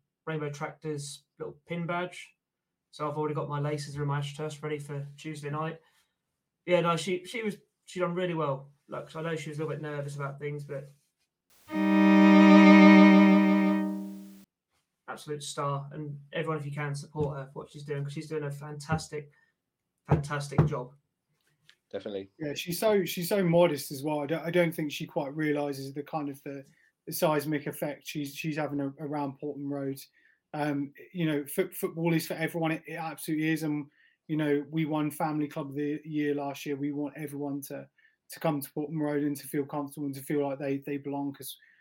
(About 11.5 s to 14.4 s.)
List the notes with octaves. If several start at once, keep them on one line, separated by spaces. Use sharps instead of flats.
G3 D#4